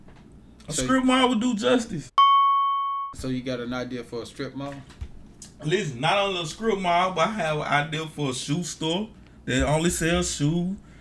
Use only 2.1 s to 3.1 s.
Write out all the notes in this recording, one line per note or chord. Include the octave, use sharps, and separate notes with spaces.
C#6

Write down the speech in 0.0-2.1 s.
A So- strip mall would do justice.